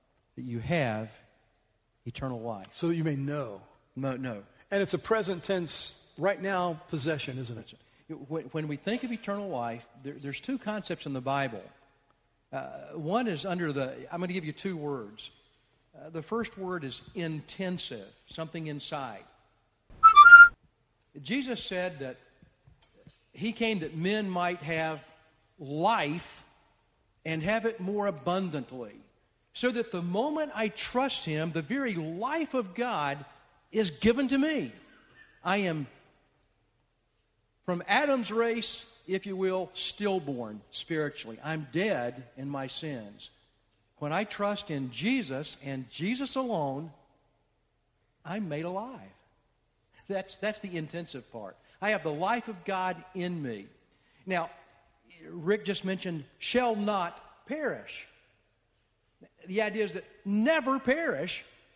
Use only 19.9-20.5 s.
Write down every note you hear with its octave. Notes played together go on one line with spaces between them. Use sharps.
E6
D6
F6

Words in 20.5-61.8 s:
Jesus said that he came that men might have life and have it more abundantly. So that the moment I trust Him, the very life of God is given to me. I am from Adam's race, if you will, stillborn spiritually. I'm dead in my sins. When I trust in Jesus and Jesus alone, I'm made alive. That's, that's the intensive part. I have the life of God in me. Now, Rick just mentioned, shall not perish. The idea is that never perish,